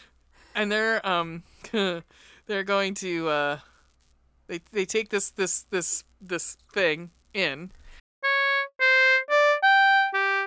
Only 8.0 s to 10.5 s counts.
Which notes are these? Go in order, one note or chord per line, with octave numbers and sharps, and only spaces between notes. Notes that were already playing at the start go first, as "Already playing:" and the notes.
C#5
C5
D5
G5
G4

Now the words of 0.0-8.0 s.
and they're um they're going to uh they they take this this this this thing in